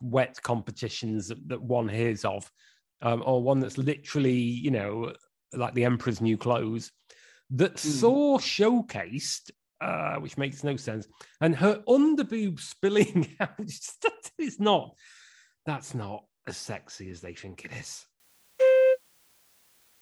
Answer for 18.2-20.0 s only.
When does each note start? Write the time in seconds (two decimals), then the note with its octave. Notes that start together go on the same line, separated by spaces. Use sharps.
18.60 C5